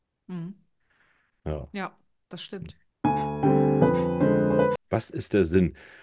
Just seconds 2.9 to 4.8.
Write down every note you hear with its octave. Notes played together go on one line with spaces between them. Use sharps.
D2 G#5
D3 G3 C4 G5
F2 B4
D3 G#3 C5
C5
B4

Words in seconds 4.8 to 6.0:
Was ist der Sinn?